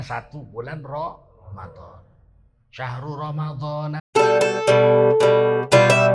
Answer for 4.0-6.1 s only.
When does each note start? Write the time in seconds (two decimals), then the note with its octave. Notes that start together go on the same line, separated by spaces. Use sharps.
4.15 B2 G3 A4
4.41 A4
4.67 B2 G3
5.20 B2 G3
5.72 B2 G3 F4
5.90 E5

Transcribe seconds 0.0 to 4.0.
satu bulan Ramadan. Syahrul Ramadan